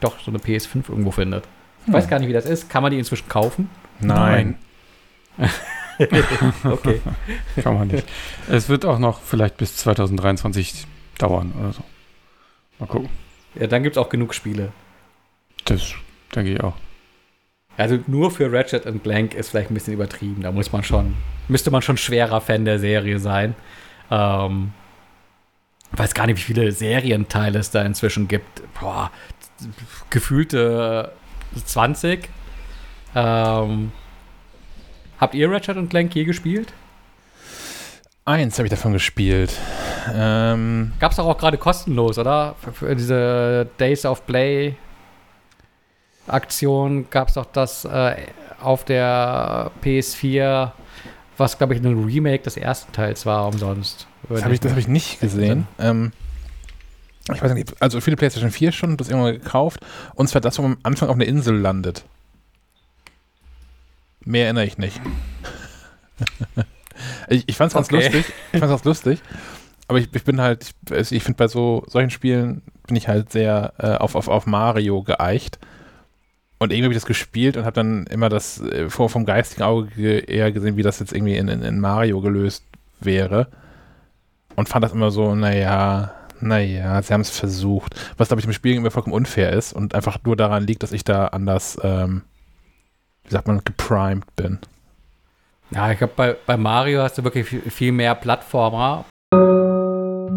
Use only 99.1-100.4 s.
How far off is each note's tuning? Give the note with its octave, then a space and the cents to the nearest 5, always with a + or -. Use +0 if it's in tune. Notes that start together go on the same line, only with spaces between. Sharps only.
F#3 +10 D#6 +0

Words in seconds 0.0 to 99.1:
doch so eine PS5 irgendwo findet. Ich weiß hm. gar nicht, wie das ist. Kann man die inzwischen kaufen? Nein. okay. Kann man nicht. Es wird auch noch vielleicht bis 2023 dauern oder so. Mal gucken. Ja, dann gibt es auch genug Spiele. Das denke ich auch. Also nur für Ratchet und Blank ist vielleicht ein bisschen übertrieben. Da muss man schon, müsste man schon schwerer Fan der Serie sein. Ähm, weiß gar nicht, wie viele Serienteile es da inzwischen gibt. Boah, gefühlte 20. Ähm, habt ihr Ratchet und Clank je gespielt? Eins habe ich davon gespielt. Ähm, Gab es auch, auch gerade kostenlos, oder? Für, für, diese Days of Play Aktion gab es doch das äh, auf der PS4 was glaube ich ein Remake des ersten Teils war, umsonst. Das habe ich, hab ich nicht gesehen. Ähm, ich weiß nicht, also für die PlayStation 4 schon, das irgendwann gekauft. Und zwar das, wo man am Anfang auf einer Insel landet. Mehr erinnere ich nicht. ich ich fand es ganz okay. lustig. Ich fand es ganz lustig. Aber ich, ich bin halt, ich, ich finde bei so solchen Spielen bin ich halt sehr äh, auf, auf, auf Mario geeicht. Und irgendwie habe ich das gespielt und habe dann immer das äh, vor vom geistigen Auge eher gesehen, wie das jetzt irgendwie in, in, in Mario gelöst wäre. Und fand das immer so, naja, naja, sie haben es versucht. Was, glaube ich, im Spiel immer vollkommen unfair ist und einfach nur daran liegt, dass ich da anders, ähm, wie sagt man, geprimed bin. Ja, ich glaube, bei, bei Mario hast du wirklich viel, mehr Plattformer.